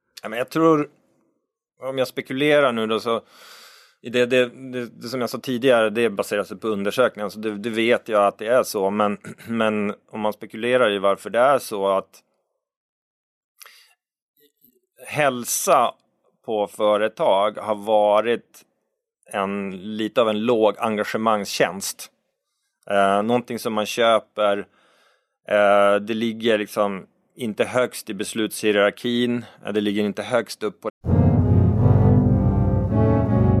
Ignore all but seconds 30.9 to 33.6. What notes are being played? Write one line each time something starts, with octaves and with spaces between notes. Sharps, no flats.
F1 E2 G2 A#2 D3 A#3
A1 F#2 B2 F3 G#3
G1 A#2 C#3 G3 B3
F1 B1 G2 A#2 F3
F1 D#2 A2 F#3 A3 C#4
F#1 C2 A#2 F#3 G#3 C#4